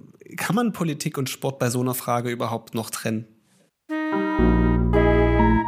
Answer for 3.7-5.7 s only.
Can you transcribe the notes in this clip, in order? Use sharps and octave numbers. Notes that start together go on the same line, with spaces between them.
D#4
G3
A#1 A#3 F#4
E4 G#4 D#5
A3 A#5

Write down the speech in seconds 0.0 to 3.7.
Kann man Politik und Sport bei so einer Frage überhaupt noch trennen?